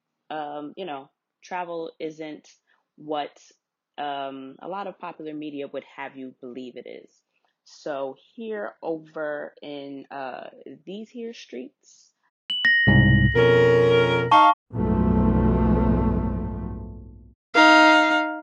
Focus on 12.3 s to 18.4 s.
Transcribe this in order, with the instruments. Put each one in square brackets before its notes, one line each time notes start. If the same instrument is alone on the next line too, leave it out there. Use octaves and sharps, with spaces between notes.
[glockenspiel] F#7
A#6
[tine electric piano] C2 G#2 B2
[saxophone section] F2 C#4 A#4 [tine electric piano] B2
[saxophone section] D#4 F5 [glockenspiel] A5 C#6
[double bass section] F#1 B1 G#2 F3 A3
[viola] D#4 F5